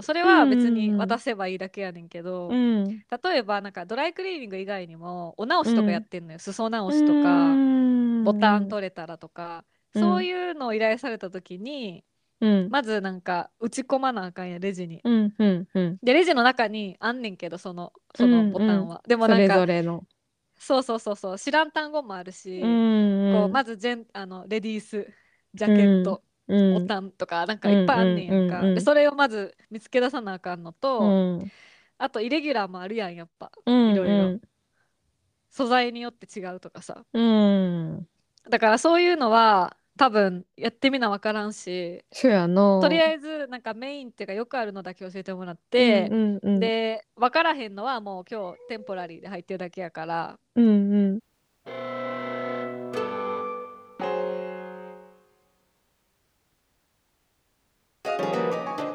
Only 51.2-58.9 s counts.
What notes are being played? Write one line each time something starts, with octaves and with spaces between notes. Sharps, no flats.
B2 B3 C5 E5
G2 B3 A4 D6
F#3 G#4 C5
F#4 G#4 D#5 F5 D#6
D#3 F3 G3 C#4 G#4
A#3 F#4 B4
C#3 D#4 G4 D6
G#5 C#6
G2 A#2 D3 D4 C5 D#5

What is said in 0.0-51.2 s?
それは別に渡せばいいだけやねんけど、ううん。例えばなんかドライクリーニング以外にもお直しとかやってんのよ、裾直しとうかん。ボタン取れたらとか、うん。そういうのを依頼された時にうん。まずなんか打ち込まなあかんやレジに。うんうんうん。でレジの中にあんねんけどそのそのボタンは。でもそれなんかぞれの。そうそうそうそう。知らん単語もあるし、うん。こうまずジェンあのレディースジャケット、うん。ボタンとかなんかいっぱいあんねんやんか、うんうんうんそれをまず見つけ出さなあかんのと、うん。あとイレギュラーもあるやんやっぱ。うん。いろいろ。素材によって違うとかさ。うん。だからそういうのは多分やってみな分からんしそうやな。とりあええずなんかメインっていうかよくあるのだけ教えてもらって、うんうん、で分からへんのはもう今日テンポラリーで入ってるだけやからうんうん。